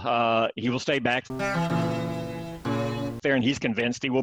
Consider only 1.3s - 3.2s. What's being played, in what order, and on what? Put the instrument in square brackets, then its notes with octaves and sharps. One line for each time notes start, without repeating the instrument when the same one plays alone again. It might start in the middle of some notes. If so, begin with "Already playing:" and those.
Already playing: [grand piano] C3
[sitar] G3
E3
[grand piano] A#2 C#3 [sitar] E3
[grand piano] A#2 [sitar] C#3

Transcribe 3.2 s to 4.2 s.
there. And he's convinced he will